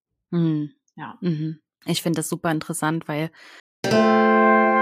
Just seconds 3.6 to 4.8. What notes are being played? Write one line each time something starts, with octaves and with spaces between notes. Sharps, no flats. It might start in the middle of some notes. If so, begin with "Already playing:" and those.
G3
A3 F4 C5 G5